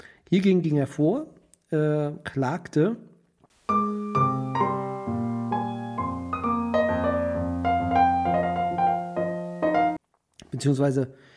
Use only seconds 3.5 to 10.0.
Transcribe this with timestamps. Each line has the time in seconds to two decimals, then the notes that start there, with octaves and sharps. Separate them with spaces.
3.69 G#3 D6
4.15 C3 D6
4.55 A#5
4.60 G3 C6
5.07 A#2
5.51 G3 G#5
5.98 F2 C6
6.33 D#6
6.44 A#3 D6
6.74 D#5
6.89 F2
7.04 D5
7.35 F2
7.65 F5
7.80 F2
7.91 F5
7.96 G5
8.25 F3 F5
8.34 D#5
8.43 F5
8.56 F5
8.71 F3
8.78 G5
8.87 F5
9.16 F3 D#5
9.62 D#4 D#5
9.74 F5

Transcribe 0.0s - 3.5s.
Hiergegen ging er vor, äh, klagte,